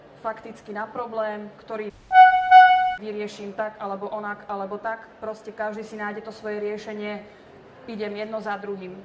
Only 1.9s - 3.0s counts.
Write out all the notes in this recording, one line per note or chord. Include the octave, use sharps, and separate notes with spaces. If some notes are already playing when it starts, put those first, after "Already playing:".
F#5
F#5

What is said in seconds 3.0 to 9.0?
vyrieším tak alebo onak alebo tak. Proste každý si nájde to svoje riešenie idem jedno za druhým,